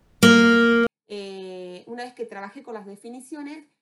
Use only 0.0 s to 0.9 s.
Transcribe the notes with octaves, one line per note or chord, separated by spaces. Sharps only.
A#3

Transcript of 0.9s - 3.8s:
eh, una vez que trabajé con las definiciones,